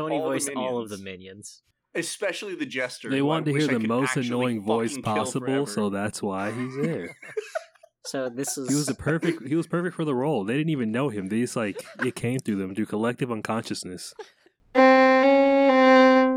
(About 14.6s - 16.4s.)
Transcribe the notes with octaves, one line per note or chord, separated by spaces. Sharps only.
C4
C#4
C4